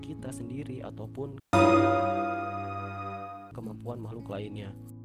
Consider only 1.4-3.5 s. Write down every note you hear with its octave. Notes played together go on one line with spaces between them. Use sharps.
G2 E4 F4 C#5 F5 D#6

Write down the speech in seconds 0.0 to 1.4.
kita sendiri ataupun